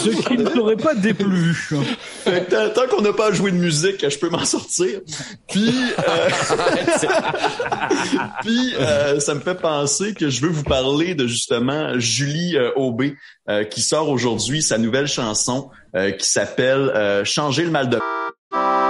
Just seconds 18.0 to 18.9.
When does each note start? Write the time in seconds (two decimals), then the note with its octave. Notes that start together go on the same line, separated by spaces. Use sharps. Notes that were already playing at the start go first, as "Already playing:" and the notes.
Already playing: E4 G4 A#4
18.52 G3 C4 E4 G4